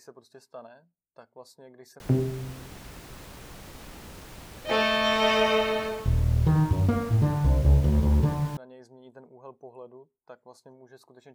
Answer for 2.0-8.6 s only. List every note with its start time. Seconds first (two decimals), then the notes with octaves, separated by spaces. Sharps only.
2.09 C3
4.66 A3 D#5
6.05 D#1
6.46 D#3
6.71 F#2
6.88 A#3
7.10 A2
7.22 D3
7.44 C2
7.64 C#2
7.84 D2
8.03 D2
8.23 D3